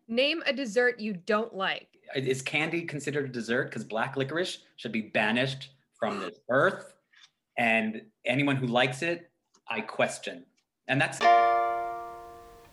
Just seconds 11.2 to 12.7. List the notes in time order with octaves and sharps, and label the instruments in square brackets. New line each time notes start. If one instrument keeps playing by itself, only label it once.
[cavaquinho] F4 A#4 D5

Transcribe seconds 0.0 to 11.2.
Name a dessert you don't like. Is candy considered a dessert? Because black licorice should be banished from this earth and anyone who likes it, I question, and that's